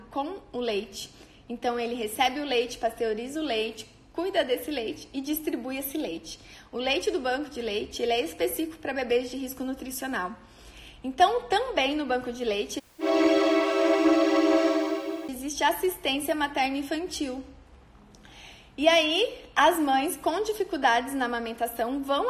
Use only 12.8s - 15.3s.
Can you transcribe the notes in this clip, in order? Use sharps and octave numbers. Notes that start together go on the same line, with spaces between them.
D#4 E4 G4 C#5 E5 C#6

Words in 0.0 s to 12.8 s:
com o leite então ele recebe o leite, pasteuriza o leite, cuida desse leite e distribui esse leite. O leite do banco de leite ele é específico para bebês de risco nutricional. Então também no banco de leite